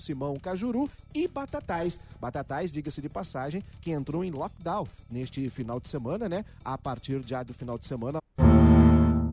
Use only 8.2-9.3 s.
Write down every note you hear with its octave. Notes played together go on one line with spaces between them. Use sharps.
D#2 A2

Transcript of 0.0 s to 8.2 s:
Simão, Cajuru e Batatais. Batatais, diga-se de passagem, que entrou em lockdown neste final de semana, né? A partir já do final de semana,